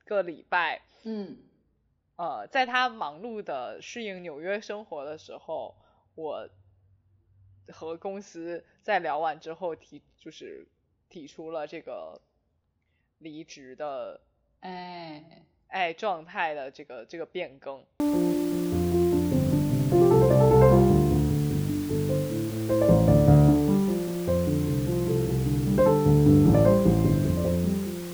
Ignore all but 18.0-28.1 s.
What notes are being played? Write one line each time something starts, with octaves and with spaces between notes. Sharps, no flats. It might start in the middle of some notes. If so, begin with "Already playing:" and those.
Already playing: D4
F3
F3
F3
F2 F4
F3 F4
F2 D4
G1 C4
G1 D4
C3
F3 F4
G4
C2 A4
C5
C2 D5
A4
C2 A4
C5
G3 F4
D2
D2
D2
G1
D3
G1 A4
D3 C5
A2
A2
A2 C5
D5
A1 C5
D2 D5
D2
D3
G3
F3
F3
F2 C5
D3
C2
F3
C2 A4
C2
D3
G3
C5
D3 A4
D2
G2
A1
D5
G3 C5
A1
G1
F2
D5
F2 C5
G3
F3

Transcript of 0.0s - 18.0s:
个礼拜，嗯，呃，在他忙碌的适应纽约生活的时候，我和公司在聊完之后提，就是提出了这个离职的，哎哎状态的这个这个变更。